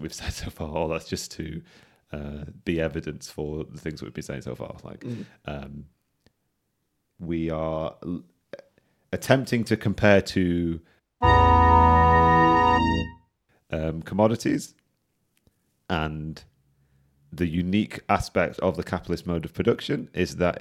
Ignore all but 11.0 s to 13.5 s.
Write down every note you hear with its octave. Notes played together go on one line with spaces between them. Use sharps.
A1 E2 B3 A#5